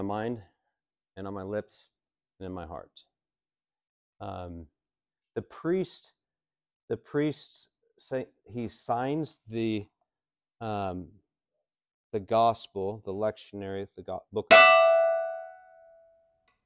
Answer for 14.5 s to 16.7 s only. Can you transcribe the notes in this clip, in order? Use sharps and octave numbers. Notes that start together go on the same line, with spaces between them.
E5 F#5 D6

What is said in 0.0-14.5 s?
mind and on my lips and in my heart. Um, the priest, the priest, say he signs the um, the gospel, the lectionary, the go- book